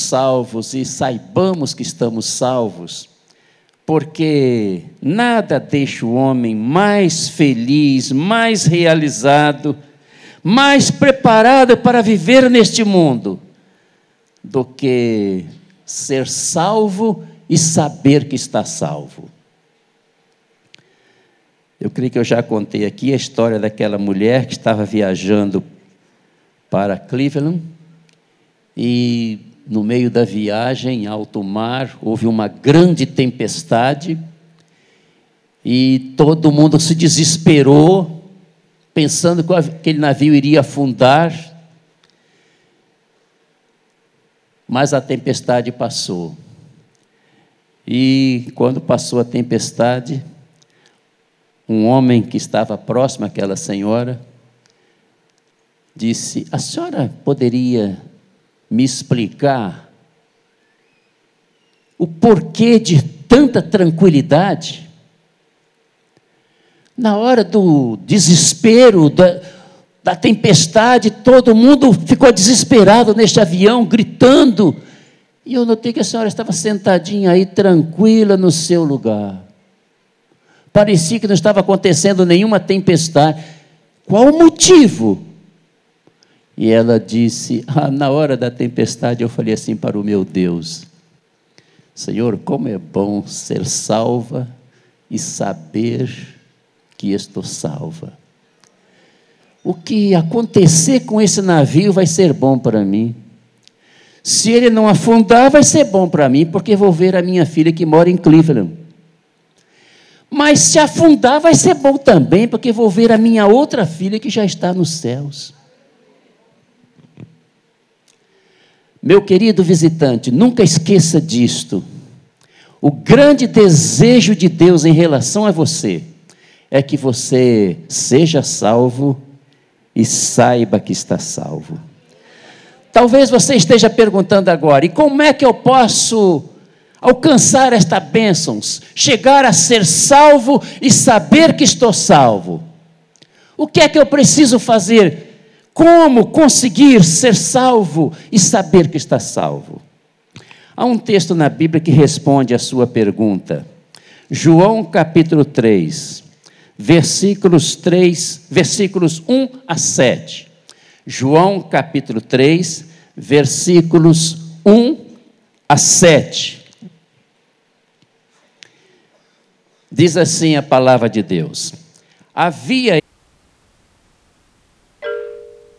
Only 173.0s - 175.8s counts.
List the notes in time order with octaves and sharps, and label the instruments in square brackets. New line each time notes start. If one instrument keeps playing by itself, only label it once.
[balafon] G#4 A#4 D5